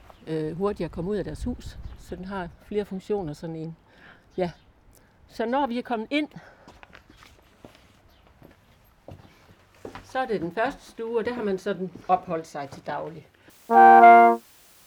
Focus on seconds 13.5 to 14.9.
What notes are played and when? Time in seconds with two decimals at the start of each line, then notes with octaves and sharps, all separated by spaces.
13.71 A#3 F4 G5
14.00 F5